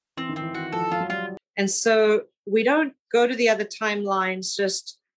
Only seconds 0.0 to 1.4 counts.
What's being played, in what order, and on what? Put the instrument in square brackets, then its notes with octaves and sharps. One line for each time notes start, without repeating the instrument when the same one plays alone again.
[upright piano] E3 [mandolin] C4
[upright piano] D#3
[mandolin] C4
[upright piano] E3
[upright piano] E3 [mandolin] F#4
[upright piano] F3 [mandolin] A4
[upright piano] F3 [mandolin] F4
[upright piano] F#3
[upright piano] G3 [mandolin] F4